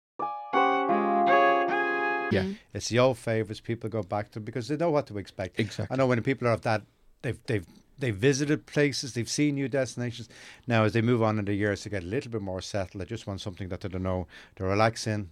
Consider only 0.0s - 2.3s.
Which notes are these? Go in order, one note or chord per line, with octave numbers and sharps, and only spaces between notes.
D5 G#5
C#4 G4 C5 F#5
G#3 F4
G#4 C#5
G#4 G#5